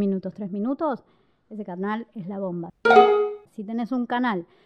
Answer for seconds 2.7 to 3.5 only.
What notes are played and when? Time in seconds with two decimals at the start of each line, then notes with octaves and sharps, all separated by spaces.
2.85 A#4
2.90 F#5
2.96 G#4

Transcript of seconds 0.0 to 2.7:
minutos, 3 minutos, ese canal es la bomba.